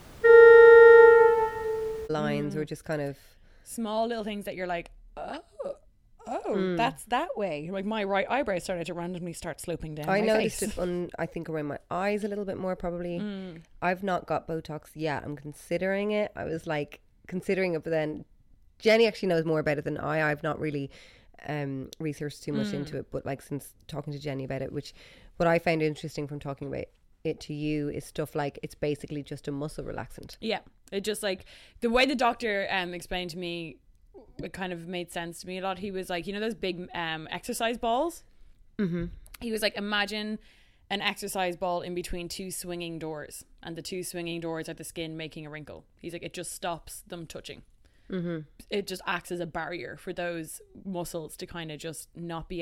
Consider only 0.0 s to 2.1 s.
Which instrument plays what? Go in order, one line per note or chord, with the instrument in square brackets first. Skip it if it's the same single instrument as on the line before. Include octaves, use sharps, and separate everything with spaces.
[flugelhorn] A4 [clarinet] A#4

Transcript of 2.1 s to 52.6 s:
lines mm. were just kind of. small little things that you're like, oh, oh, Hmm. that's that way. Like my right eyebrow started to randomly start sloping down. I noticed face. it on, I think, around my eyes a little bit more probably. Mm. I've not got Botox yet. I'm considering it. I was like considering it, but then Jenny actually knows more about it than I. I've not really um, researched too much Mm. into it, but like since talking to Jenny about it, which what I found interesting from talking about it to you is stuff like it's basically just a muscle relaxant. Yeah, it just like the way the doctor um explained to me, it kind of made sense to me a lot. He was like, you know, those big um exercise balls. Mm-hmm. He was like, imagine an exercise ball in between two swinging doors, and the two swinging doors are the skin making a wrinkle. He's like, it just stops them touching. Mm-hmm. It just acts as a barrier for those muscles to kind of just not be